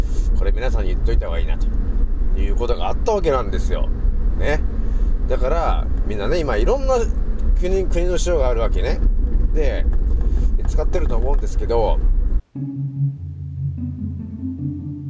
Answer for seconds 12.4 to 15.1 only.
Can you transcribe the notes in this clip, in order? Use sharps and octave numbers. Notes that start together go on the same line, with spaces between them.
C#3 C#4
C#3
C#3
F2
F2
C#3
F2 B3
F2 G#3
F2 A3
F2 C4
C#3 D4
C#3 D4